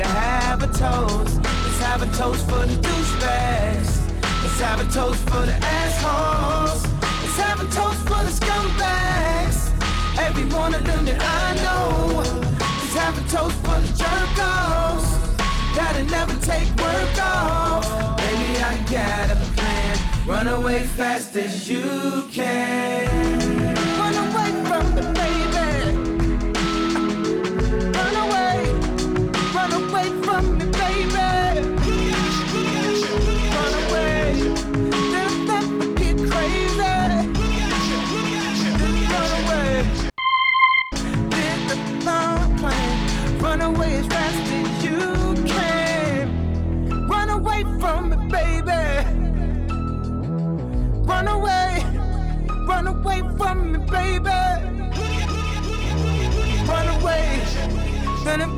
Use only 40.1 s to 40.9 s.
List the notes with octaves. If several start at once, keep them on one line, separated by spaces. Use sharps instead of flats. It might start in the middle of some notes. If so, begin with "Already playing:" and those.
C6